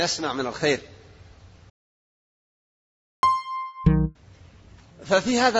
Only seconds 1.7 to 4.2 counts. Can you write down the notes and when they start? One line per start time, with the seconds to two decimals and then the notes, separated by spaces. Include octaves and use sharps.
3.23 C6
3.86 B1 D#3 F#3